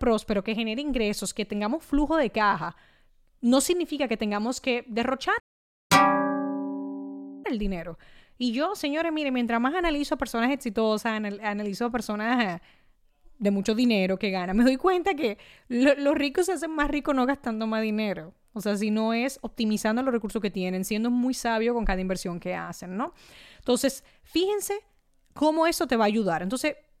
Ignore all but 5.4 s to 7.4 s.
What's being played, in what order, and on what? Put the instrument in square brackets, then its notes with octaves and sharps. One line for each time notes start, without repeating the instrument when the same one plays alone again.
[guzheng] G3 C#4 G4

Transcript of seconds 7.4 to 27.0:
el dinero. Y yo, señores, miren, mientras más analizo a personas exitosas, analizo a personas de mucho dinero que ganan, me doy cuenta que los ricos se hacen más ricos no gastando más dinero. O sea, si no es optimizando los recursos que tienen, siendo muy sabio con cada inversión que hacen, ¿no? Entonces, fíjense cómo eso te va a ayudar. Entonces,